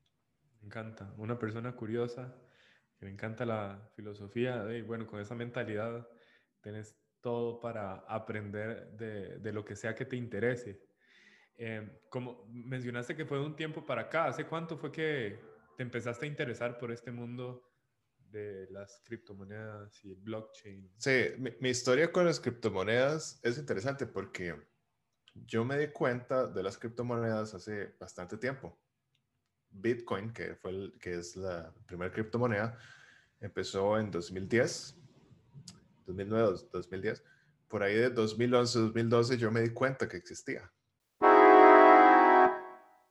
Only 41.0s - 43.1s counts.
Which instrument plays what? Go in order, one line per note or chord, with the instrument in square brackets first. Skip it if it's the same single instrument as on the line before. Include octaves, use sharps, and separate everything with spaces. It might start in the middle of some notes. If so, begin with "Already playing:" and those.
[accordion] C4 D#4 E4 F#4 G#4 E5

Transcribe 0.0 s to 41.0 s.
Me encanta. Una persona curiosa, que me encanta la filosofía, y bueno, con esa mentalidad tienes todo para aprender de, de lo que sea que te interese. Eh, como mencionaste que fue un tiempo para acá, ¿hace cuánto fue que te empezaste a interesar por este mundo de las criptomonedas y el blockchain? Sí, mi, historia con las criptomonedas es interesante porque yo me di cuenta de las criptomonedas hace bastante tiempo. Bitcoin, que, fue el, que es la primera criptomoneda, empezó en 2010, 2009, 2010. Por ahí de 2011, 2012 yo me di cuenta que existía.